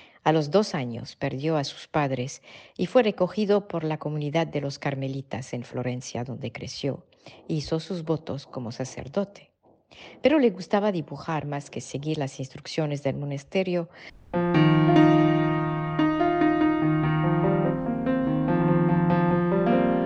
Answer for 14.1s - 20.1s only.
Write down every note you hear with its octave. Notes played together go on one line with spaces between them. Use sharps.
F3
D#3
F4
D#4
D#4
F4
D#4
D#4
D#3
D#3
F3
G3
C4
A#3
C4
D#3
F3
D#3
F3
F3
F3
F3
G3
A#3
C4